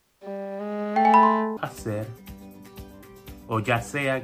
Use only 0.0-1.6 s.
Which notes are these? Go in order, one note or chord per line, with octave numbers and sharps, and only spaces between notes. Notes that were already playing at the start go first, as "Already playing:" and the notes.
G3
G#3
A3 G5
G#5
B5
C6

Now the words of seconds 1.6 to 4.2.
a hacer o ya sea